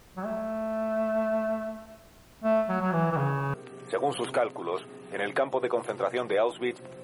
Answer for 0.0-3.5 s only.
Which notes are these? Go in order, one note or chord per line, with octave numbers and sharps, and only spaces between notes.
F#3
A3
A3
F#3
F#3
E3
E3
C#3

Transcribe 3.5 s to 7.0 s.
Según sus cálculos, en el campo de concentración de Auschwitz